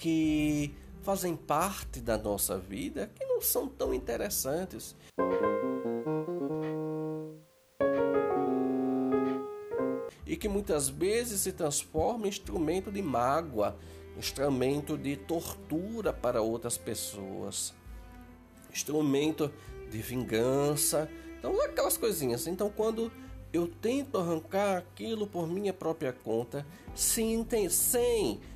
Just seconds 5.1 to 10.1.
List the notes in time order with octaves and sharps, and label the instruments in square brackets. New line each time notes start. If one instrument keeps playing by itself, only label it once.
[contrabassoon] F#2 [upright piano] C5
[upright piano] A#4
[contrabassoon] G#2 [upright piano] C5
[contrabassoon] C3
A#2
D#3
F3
C#3
D#3
[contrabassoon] C#3 [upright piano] C#5
[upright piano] A#4
G#4
F#4
[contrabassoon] C#3
C3
[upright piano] G#4
A#4
[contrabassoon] C3 [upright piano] C5